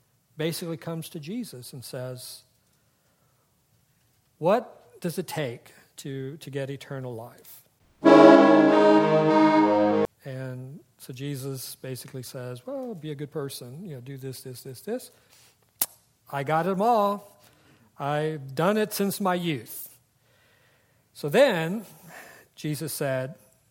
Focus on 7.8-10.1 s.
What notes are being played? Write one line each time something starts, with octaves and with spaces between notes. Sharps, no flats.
D#3 G#3 C#4 E4
D#3
G#3 D#4
D#3
G#3 D#4
G#2
D#3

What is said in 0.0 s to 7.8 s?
basically comes to Jesus and says, What does it take to, to get eternal life?